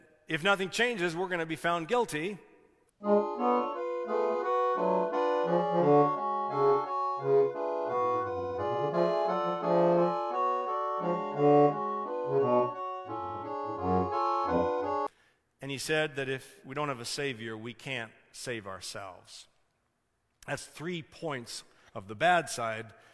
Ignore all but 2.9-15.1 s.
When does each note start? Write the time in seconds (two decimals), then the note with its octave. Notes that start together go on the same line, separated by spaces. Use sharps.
3.03 G#3 D4 F4 G#4
3.38 B3 D4 F4 A4 C#5
3.73 F4 B4 F5
4.07 A3 B3 F4 G#4 B4 F5
4.42 F#4 B4 F#5
4.76 F#3 A3 D4 F4 B4
5.11 D4 F4 B4 D5 F#5
5.46 F3 C#4 G#4 D5
5.70 F3
5.80 D3 D4 F#4 C#5 F5
6.15 G#3 C#4 F#4
6.50 C#3 D4 F#4 A4 F5 G#5
6.84 F#4 C#5 G#5
7.19 C#3 F4 B4 F5
7.54 A3 D4 F4 G#4 B4
7.88 B2 B3 F#4 B4 F5
8.00 A2
8.11 A2
8.23 G#2 F4 B4 F#5
8.34 F#2
8.46 F#2
8.57 G#2 F4 G#4 D5
8.69 B2
8.80 D3
8.92 F3 A3 F4 G#4 D5 G#5
9.26 F#3 F4 A4 D5 F#5
9.44 F3
9.61 F3 A3 D4 G#4 D5 G#5
9.96 F4 A4 D5 G#5
10.30 B3 F#4 C#5
10.65 F#4 A4 D5
11.00 F3 G#3 D4 F#4 C#5 F5
11.34 D3 F#4 C#5 F5
11.69 G#3 C#4 F#4
12.04 B3 D4 F4 B4
12.27 C#3
12.38 B2 D4 F#4 C#5
12.73 F#4 C#5 F#5
13.07 A2 C#4 F4 A4
13.20 F#2
13.31 G#2
13.42 A2 D4 G#4 C#5
13.65 A2
13.77 F#2 F4 G#4 C#5
14.11 F4 A4 C#5 G#5
14.46 F2 D4 F4 B4 F#5
14.81 F#2 D4 G#4 C#5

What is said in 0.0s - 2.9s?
if nothing changes, we're going to be found guilty.